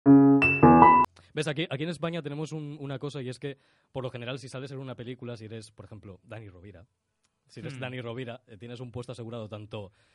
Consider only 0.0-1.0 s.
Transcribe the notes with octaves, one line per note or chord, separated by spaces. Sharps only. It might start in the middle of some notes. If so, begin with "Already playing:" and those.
C#3
E7
E2
B5